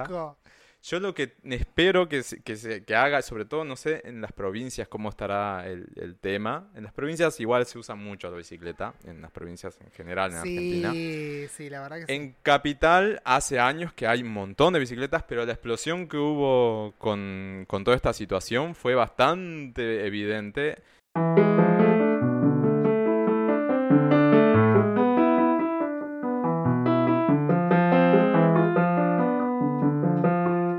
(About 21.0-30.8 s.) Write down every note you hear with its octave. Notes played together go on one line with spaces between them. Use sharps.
E3
G#3
F3
A3
D4
B2
D3
A3
A3
E4
A3
D4
C4
D3
D4
A3
A2
G#3
B3
E4
E4
E4
D4
D4
B3
E3
B2
E4
E4
D3
F3
F3
C4
G#3
E3
F4
F3
D4
B3
B3
D3
D3
F3
F3
F4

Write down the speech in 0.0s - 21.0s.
casco. Yo lo que espero que se, que se- que haga, sobre todo, no sé, en las provincias cómo estará el, el tema. En las provincias igual se usa mucho la bicicleta, en las provincias en general, en Argentina. Sí, sí, la verdad que sí. En Capital hace años que hay un montón de bicicletas, pero la explosión que hubo con, con toda esta situación fue bastante evidente